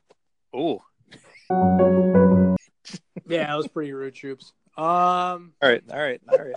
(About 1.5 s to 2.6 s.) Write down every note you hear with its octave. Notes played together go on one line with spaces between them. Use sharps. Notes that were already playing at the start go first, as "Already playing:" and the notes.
Already playing: F#3 F#5
F#2
F#3 C#5
F#3
F#2 B4
F#2